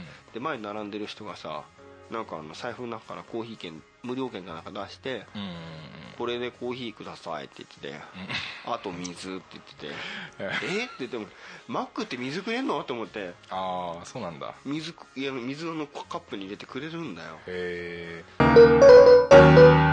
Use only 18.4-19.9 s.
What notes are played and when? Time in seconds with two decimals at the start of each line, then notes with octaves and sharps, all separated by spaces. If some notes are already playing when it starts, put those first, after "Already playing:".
Already playing: D#2 C#3 E3 A#3 D#4
18.56 A#4
18.82 C#5
18.89 B4
18.97 C#5
19.06 B4
19.31 D#2 D#3 F#3 C#4 C#5
19.57 B4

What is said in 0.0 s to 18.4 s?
うで前に並んでる人がさなんかあの財布の中からコーヒー券無料券かなんか出して、これでコーヒーくださいって言ってて、あと水って言っててえ？って言ってもマックって水くれんの？と思って。ああそうなんだ。水いや水のカップに入れてくれるんだよ。へ